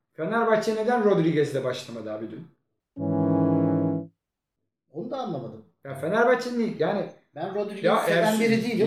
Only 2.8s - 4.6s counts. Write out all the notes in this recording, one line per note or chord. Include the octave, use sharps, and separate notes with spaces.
G#2 D#3 E3 C#4